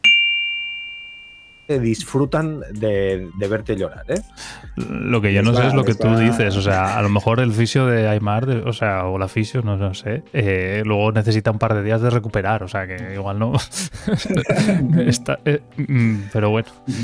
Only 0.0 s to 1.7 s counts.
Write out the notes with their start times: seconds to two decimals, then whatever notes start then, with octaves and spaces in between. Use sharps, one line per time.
0.04 D7 F7